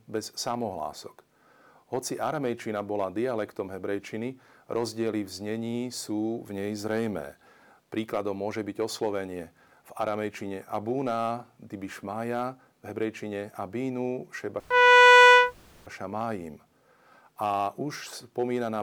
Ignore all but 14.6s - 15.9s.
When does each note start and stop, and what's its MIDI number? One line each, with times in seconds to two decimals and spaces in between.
14.73 15.46 71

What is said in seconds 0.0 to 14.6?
bez samohlások. Hoci aramejčina bola dialektom hebrejčiny, rozdiely v znení sú v nej zrejmé. Príkladom môže byť oslovenie v aramejčine Abúna, Dibišmája hebrejčine Abínu Šeba